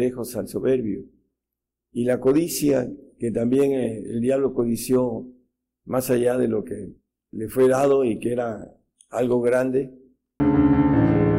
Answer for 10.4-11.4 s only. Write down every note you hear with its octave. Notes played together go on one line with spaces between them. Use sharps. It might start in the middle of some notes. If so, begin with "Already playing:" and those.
Already playing: D2 C#3 A3
D2
D2
A1
G#3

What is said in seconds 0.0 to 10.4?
lejos al soberbio. Y la codicia, que también eh, el diablo codició más allá de lo que le fue dado y que era algo grande,